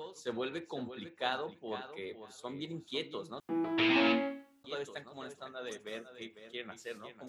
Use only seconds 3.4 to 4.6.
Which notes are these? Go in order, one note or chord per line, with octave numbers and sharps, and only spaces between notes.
E3
E4
A#2 E4
C3
A#2 C#4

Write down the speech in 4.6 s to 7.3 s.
Todavía están como en esta onda de ver qué quieren hacer, ¿no?